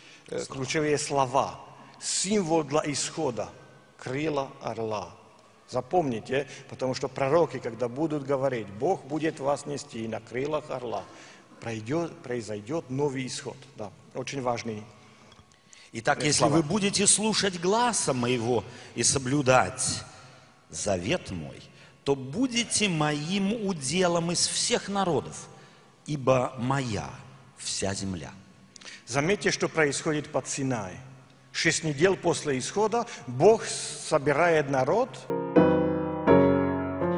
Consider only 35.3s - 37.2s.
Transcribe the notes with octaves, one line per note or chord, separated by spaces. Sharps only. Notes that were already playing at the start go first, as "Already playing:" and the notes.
Already playing: C#3 F3 A#4
F2 D#3 F#3 B4
F#2 C#3 F#3 A#4 C#5
F3